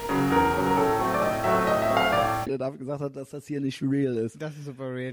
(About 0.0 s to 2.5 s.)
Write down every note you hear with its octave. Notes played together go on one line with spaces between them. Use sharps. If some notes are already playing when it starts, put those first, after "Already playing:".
Already playing: A#4
C#3 F#3
E2 A#4
C#3 F#3
A#4
A2 A4
F#3 A3 C4
D5
A2 D#5
F#3 A3 C4 E5
A2 D#5
E5
F#3 A3 C4
F5
A2 D5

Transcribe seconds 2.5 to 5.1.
der David gesagt hat, dass das hier nicht real ist. Das ist super real.